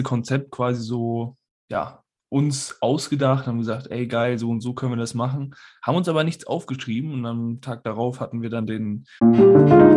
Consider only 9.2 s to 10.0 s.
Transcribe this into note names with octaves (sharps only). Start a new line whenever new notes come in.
A#2
G3
D3
G#3 F4
D#4